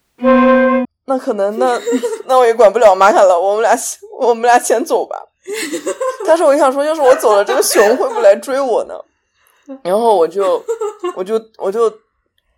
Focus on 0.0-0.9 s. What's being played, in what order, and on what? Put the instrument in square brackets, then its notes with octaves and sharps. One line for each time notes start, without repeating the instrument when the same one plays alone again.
[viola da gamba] B3 [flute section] C5